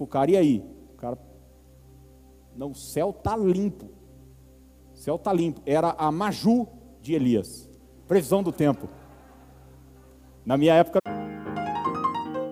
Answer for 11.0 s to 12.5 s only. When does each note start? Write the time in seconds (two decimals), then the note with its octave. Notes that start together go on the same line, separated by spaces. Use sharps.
11.06 D#2 D#3 G#3 F5
11.45 D#2 D#3 G#3
11.56 F5
11.66 G#5
11.75 A#5
11.85 F2 D#3 A#3 C6
11.95 D#6
12.04 C6
12.15 A#5
12.24 D#3 A#3
12.34 C5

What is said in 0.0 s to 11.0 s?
o cara: e aí? O cara, não, o céu está limpo. O céu está limpo. Era a Maju de Elias. Previsão do tempo. Na minha época